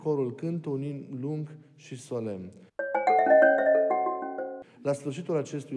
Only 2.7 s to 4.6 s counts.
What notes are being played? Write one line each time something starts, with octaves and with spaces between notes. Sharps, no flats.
C#5
C5 G#5
F#5
A4
E5
C#4 D#5
C#4 C#5
C5 E5
D#5
A4
F#4 F#5
F#4
C#4
C5